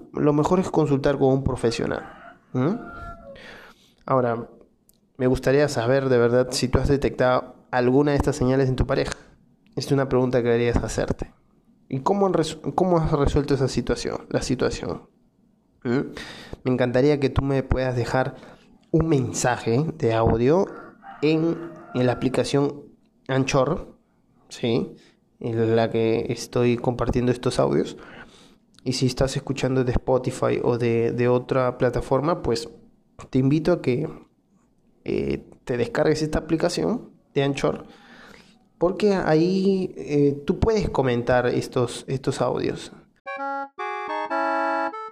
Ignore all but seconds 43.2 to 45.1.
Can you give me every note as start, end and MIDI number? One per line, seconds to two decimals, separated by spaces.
43.27 43.36 73
43.27 43.36 79
43.38 43.63 61
43.79 44.07 66
43.79 44.07 68
43.79 44.07 86
44.09 44.25 63
44.09 44.25 68
44.09 44.25 81
44.09 44.25 85
44.30 44.87 61
44.30 44.87 64
44.30 44.87 81
44.93 45.08 69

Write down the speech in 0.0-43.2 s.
lo mejor es consultar con un profesional. Ahora, me gustaría saber de verdad si tú has detectado alguna de estas señales en tu pareja. Es una pregunta que deberías hacerte. ¿Y cómo, cómo has resuelto esa situación? La situación. Me encantaría que tú me puedas dejar un mensaje de audio en, en la aplicación Anchor, ¿sí? en la que estoy compartiendo estos audios. Y si estás escuchando de Spotify o de, otra plataforma, pues te invito a que eh, te descargues esta aplicación de Anchor. Porque ahí eh, tú puedes comentar estos, estos audios.